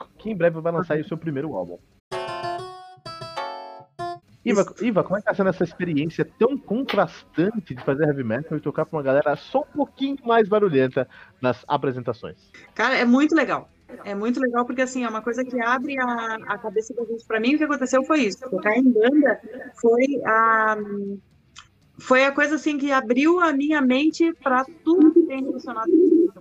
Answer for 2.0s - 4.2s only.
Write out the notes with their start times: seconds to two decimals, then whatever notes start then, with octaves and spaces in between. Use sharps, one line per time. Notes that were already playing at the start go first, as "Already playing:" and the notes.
2.12 F#3 A3 C4 F#4
2.28 F4
2.43 F4
2.59 F#4
3.06 E4
3.21 E4
3.37 A#3 C#4 F#4 A4
3.99 F4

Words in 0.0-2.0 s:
que em breve vai lançar aí o seu primeiro álbum.